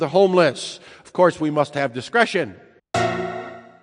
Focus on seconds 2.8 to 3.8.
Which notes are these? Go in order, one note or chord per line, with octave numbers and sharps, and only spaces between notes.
F2 A#2 F#4 E5 F5 A#6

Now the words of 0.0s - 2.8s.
the homeless. Of course, we must have discretion.